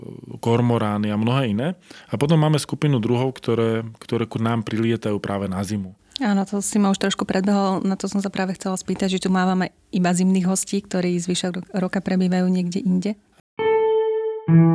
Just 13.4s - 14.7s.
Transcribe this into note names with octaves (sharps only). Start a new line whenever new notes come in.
A4
E3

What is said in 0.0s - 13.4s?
kormorány a mnohé iné. A potom máme skupinu druhov, ktoré, ktoré ku nám prilietajú práve na zimu. Áno, to si ma už trošku predbehol, na to som sa práve chcela spýtať, že tu máme iba zimných hostí, ktorí zvyšok roka prebývajú niekde inde?